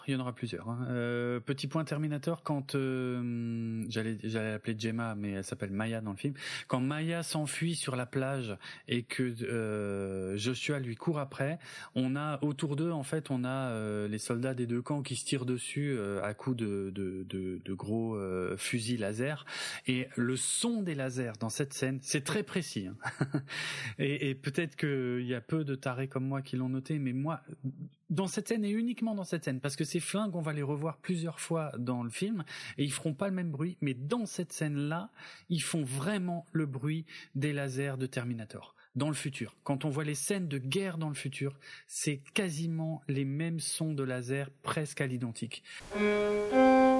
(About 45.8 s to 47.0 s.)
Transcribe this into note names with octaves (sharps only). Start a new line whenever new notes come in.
G#3
C4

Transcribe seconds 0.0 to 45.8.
Il y en aura plusieurs. Hein. Euh, petit point Terminator quand euh, j'allais j'allais l'appeler Gemma, mais elle s'appelle Maya dans le film. Quand Maya s'enfuit sur la plage et que euh, Joshua lui court après, on a autour d'eux en fait on a euh, les soldats des deux camps qui se tirent dessus euh, à coups de, de, de, de gros fusils laser. Et le son des lasers dans cette scène, c'est très précis. Hein. et, et peut-être qu'il y a peu de tarés comme moi qui l'ont noté, mais moi dans cette scène et uniquement dans cette scène, parce que ces flingues, on va les revoir plusieurs fois dans le film et ils feront pas le même bruit, mais dans cette scène-là, ils font vraiment le bruit des lasers de Terminator. Dans le futur, quand on voit les scènes de guerre dans le futur, c'est quasiment les mêmes sons de laser presque à l'identique.